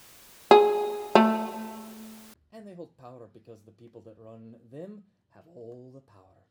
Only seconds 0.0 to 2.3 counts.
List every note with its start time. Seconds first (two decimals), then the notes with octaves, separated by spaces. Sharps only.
0.51 G#4
1.15 A3